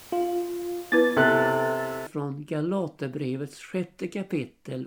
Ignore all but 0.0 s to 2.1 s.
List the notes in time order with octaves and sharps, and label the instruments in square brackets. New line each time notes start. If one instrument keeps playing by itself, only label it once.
[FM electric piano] F4
[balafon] B3 E4 B4 [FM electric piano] A6
[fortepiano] C3 A4 F#6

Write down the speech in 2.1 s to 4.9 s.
från Galaterbrevets sjätte kapitel